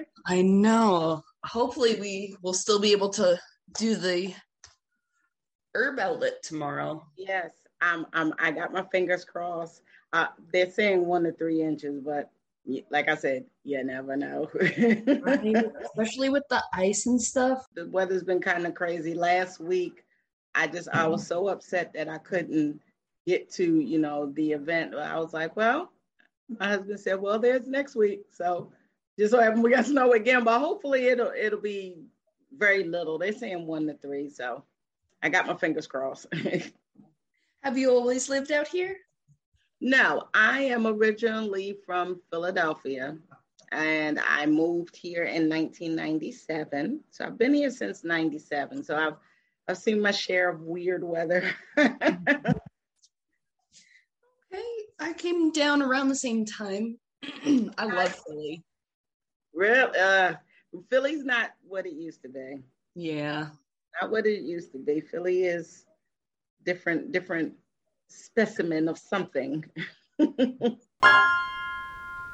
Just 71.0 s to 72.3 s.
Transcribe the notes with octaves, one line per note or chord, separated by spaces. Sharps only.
C6 F6 G#6